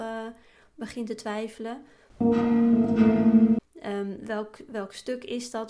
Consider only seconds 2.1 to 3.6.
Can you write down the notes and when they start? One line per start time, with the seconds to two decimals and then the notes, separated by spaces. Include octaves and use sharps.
2.20 A#3
2.73 A3
2.84 A#3
3.01 A3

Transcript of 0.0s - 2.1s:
uh, begin te twijfelen.